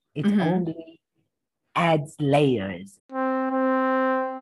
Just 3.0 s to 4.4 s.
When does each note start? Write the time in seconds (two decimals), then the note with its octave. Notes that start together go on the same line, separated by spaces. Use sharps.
3.12 C4
3.51 C4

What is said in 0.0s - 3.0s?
It Mhm. only adds layers.